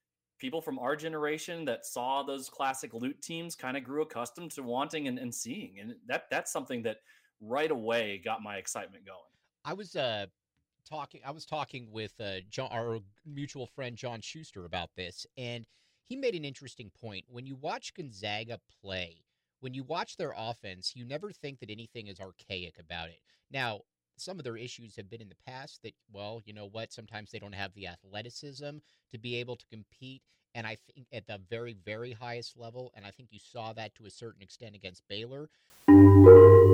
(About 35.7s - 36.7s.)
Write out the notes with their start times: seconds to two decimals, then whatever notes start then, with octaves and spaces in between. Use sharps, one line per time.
35.88 G2 D4
36.24 F#4 A#4
36.36 G#2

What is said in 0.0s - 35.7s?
people from our generation that saw those classic Lute teams kind of grew accustomed to wanting and, and seeing. And that that's something that right away got my excitement going. I was uh talking I was talking with uh John, our mutual friend John Schuster about this and he made an interesting point. When you watch Gonzaga play, when you watch their offense, you never think that anything is archaic about it. Now, some of their issues have been in the past that, well, you know what? Sometimes they don't have the athleticism to be able to compete. And I think at the very, very highest level, and I think you saw that to a certain extent against Baylor.